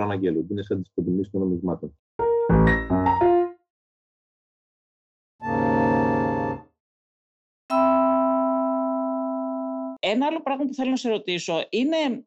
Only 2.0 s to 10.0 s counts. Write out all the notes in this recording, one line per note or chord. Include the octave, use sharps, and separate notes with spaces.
A#4
A1
A#6
F#2
A#5
F4
D#2 G#2 C#3 A#3 A5
C4 E5 G5 B5 E6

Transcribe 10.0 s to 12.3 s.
Ένα άλλο πράγμα που θέλω να σε ρωτήσω είναι,